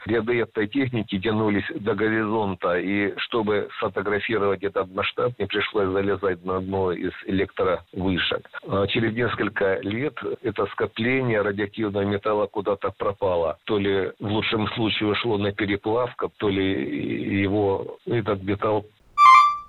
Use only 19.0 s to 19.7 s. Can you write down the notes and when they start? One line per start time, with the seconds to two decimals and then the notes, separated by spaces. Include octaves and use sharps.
19.17 D6
19.26 C6
19.35 D6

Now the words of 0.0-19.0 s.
Ряды этой техники тянулись до горизонта. И чтобы сфотографировать этот масштаб, мне пришлось залезать на одно из электровышек. А через несколько лет это скопление радиоактивного металла куда-то пропало. То ли в лучшем случае ушло на переплавка, то ли его этот металл